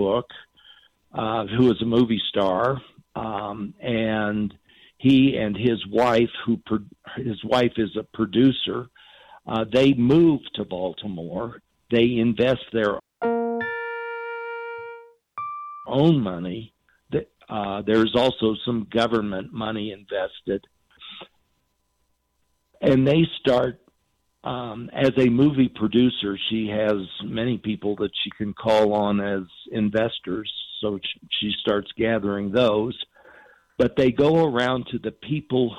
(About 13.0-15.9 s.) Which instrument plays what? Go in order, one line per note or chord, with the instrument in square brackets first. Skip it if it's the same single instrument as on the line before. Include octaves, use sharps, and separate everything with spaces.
[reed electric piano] A#3 A#4 F5
[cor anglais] A#4 [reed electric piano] A6
[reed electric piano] D6